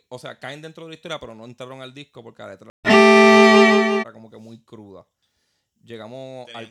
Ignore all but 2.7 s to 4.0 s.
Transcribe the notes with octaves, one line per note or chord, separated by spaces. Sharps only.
A3 G4